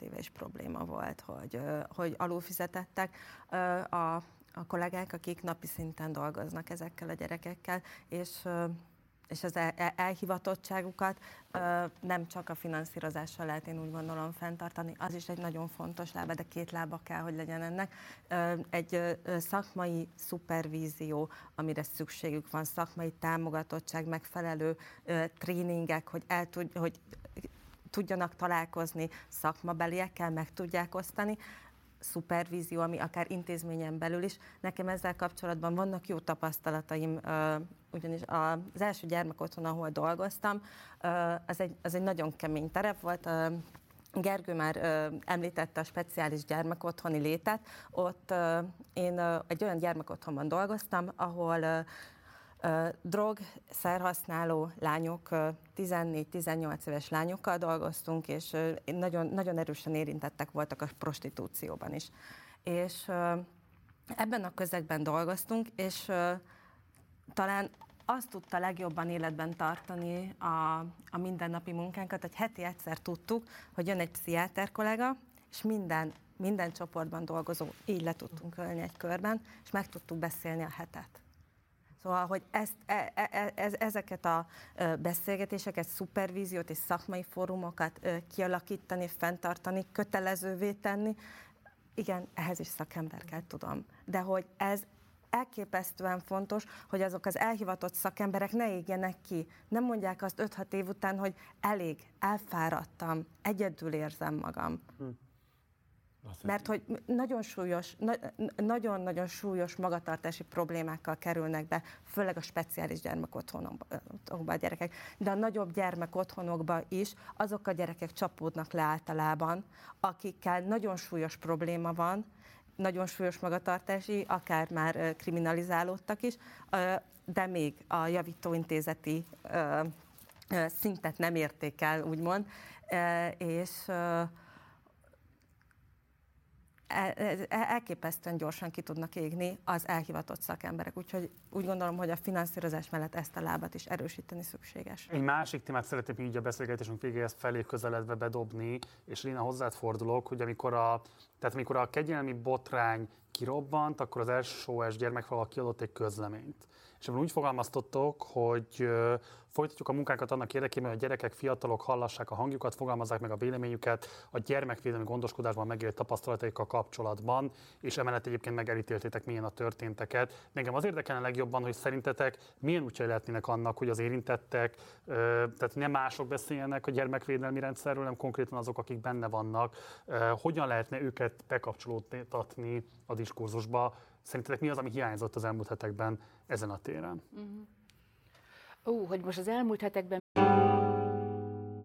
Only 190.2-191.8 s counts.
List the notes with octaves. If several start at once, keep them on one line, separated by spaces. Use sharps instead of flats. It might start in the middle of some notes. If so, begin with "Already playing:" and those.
G#2 G3 B3